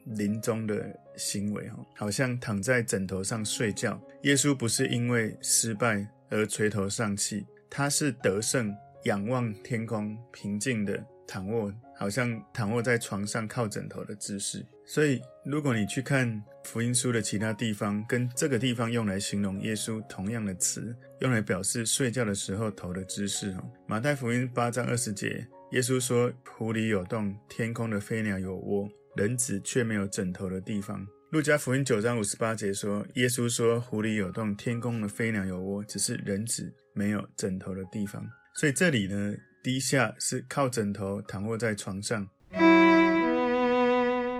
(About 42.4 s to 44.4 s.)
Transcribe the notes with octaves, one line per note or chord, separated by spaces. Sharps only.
F#3 E4
B3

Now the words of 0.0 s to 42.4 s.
临终的行为，哈，好像躺在枕头上睡觉。耶稣不是因为失败而垂头丧气，他是得胜，仰望天空，平静的躺卧，好像躺卧在床上靠枕头的姿势。所以，如果你去看福音书的其他地方，跟这个地方用来形容耶稣同样的词，用来表示睡觉的时候头的姿势。哦，马太福音八章二十节，耶稣说：“湖里有洞，天空的飞鸟有窝，人子却没有枕头的地方。”路加福音九章五十八节说：“耶稣说，湖里有洞，天空的飞鸟有窝，只是人子没有枕头的地方。”所以这里呢，低下是靠枕头躺卧在床上。